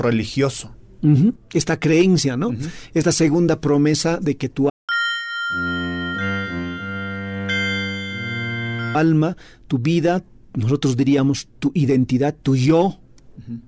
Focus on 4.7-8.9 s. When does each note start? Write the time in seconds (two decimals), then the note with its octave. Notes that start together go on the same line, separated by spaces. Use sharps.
4.89 F6 A#6 G7
5.54 F2
6.18 G2 G6 C7 F7
6.51 F2
6.84 G2
7.49 G6 C7 G7
8.14 A#2
8.79 F6 C7 G7